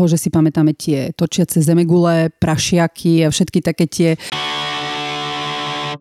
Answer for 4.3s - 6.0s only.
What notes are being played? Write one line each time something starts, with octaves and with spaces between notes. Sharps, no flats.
D3 F#4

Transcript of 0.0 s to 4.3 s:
že si pamätáme tie točiace zemegule, prašiaky a všetky také tie